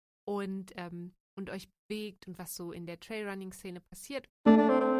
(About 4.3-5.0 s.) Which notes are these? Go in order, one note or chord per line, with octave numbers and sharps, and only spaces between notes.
A3 D4
D4
C4
C4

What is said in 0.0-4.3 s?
und, ähm, und euch bewegt und was so in der Trailrunning-Szene passiert.